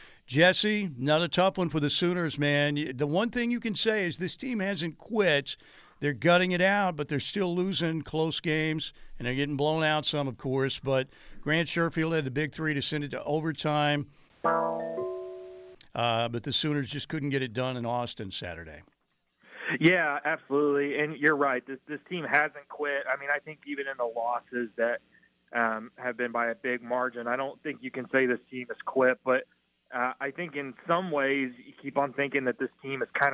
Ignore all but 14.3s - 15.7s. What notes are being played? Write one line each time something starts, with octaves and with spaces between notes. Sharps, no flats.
E3 A#3 E4 D5
D5
E5
F#4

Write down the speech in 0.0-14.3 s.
Jesse, not a tough one for the Sooners, man. The one thing you can say is this team hasn't quit. They're gutting it out, but they're still losing close games, and they're getting blown out some, of course. But Grant Sherfield had the big three to send it to overtime,